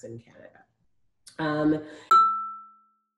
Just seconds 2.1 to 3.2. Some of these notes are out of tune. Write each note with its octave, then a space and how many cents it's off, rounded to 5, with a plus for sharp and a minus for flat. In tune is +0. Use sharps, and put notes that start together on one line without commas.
E6 +15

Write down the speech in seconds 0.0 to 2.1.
in Canada. Um,